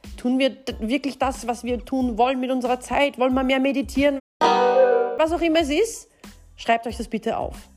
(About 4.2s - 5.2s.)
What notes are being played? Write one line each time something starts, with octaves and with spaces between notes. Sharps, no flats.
G3 B3 D#4 A#4
B4
C5
B4
A#4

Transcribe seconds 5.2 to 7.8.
Was auch immer es ist? Schreibt euch das bitte auf.